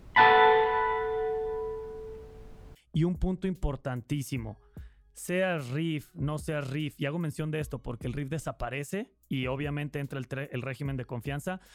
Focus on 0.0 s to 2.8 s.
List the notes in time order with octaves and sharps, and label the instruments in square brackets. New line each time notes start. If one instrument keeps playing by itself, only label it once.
[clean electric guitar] A4 B4 F#5 A5 B5